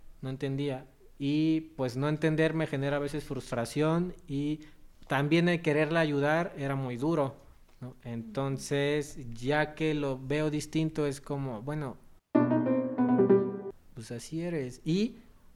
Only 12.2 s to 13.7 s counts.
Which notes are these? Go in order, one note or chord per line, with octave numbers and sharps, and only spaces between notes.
B2 D4
D#4
C4
B3
B3
G3
G3